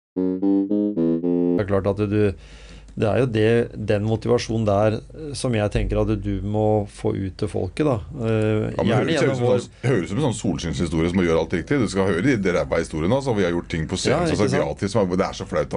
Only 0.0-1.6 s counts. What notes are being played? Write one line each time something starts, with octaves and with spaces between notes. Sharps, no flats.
F#2
G2
G#2
E2
F2